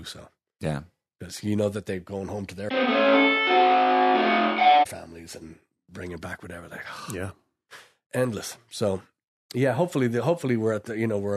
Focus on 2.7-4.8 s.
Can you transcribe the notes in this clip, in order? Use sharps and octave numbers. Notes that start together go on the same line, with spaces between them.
B3 C4
A3 C#4
A4
C4 F#4
A3 F4
D5 F#5